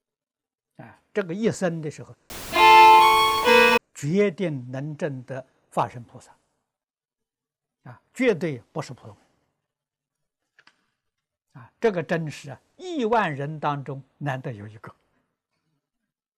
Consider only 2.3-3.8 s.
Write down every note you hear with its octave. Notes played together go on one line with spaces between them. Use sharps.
F4 A4
C#6
A#3 B4